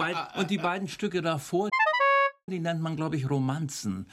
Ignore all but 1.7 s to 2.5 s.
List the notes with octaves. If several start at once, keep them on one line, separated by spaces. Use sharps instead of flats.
C6
A5
D#5
B5
C#5